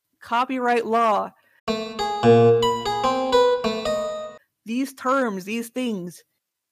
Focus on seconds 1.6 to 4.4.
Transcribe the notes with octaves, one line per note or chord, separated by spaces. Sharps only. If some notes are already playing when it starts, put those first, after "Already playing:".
A3
G#4
A#2
B5
G#4
C4
B4
A3
D#5